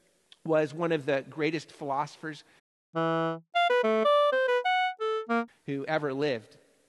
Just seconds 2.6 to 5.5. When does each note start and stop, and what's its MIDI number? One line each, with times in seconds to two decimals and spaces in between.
2.96 3.33 52
3.55 3.66 77
3.70 3.83 71
3.84 4.00 57
4.05 4.29 74
4.33 4.44 72
4.48 4.59 71
4.65 4.88 78
5.01 5.19 69
5.29 5.40 58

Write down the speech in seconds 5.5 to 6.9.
who ever lived.